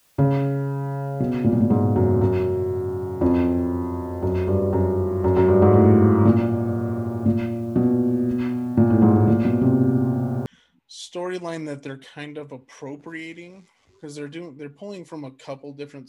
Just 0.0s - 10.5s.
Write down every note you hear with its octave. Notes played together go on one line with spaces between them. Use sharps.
C#3
B2
A#2
B2
A#2
G#2
F#2
F#2
F2
F#2
G2
F#2
F#2
F#2
G2
G#2
A2
A#2
A#2
B2
A#2
A2
G#2
A2
A#2
B2
C3